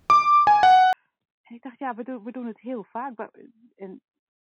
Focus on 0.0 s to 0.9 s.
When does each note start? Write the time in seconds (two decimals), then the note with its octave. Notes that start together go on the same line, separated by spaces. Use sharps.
0.10 D6
0.47 G#5
0.63 F#5